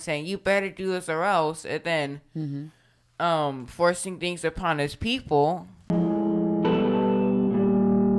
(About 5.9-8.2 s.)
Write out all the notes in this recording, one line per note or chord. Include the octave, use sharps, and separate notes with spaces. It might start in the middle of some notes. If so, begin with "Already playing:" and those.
Already playing: A2 F3 G#3
B2 G3 A4 B4
A#2 G3